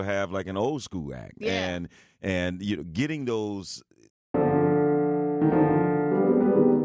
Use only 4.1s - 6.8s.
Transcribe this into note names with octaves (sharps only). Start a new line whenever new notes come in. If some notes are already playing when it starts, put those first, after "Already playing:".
D3 F3
D#3
D3 F3
G3 B3
G#3 C4
G3 B3
D#3 G3